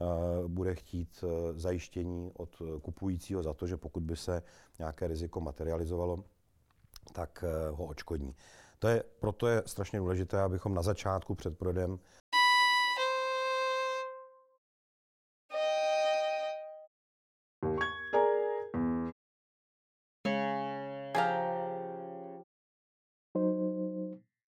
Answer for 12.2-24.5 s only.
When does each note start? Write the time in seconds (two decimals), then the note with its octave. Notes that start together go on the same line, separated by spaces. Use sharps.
12.33 B5
12.99 C5
15.53 D#5 G5
17.63 D#2
17.78 C#6 G#6
18.13 G#4 A#4 D5 G#5 A#5
18.74 E2
20.25 C#3 G#3 C#5
21.15 F3 G4 G#4 F5 A#5
23.35 F#3 D#4 C5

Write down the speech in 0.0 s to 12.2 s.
bude chtít uh, zajištění od kupujícího za to, že pokud by se nějaké riziko materializovalo, tak ho očkodní. To je, proto je strašně důležité, abychom na začátku před prodejem,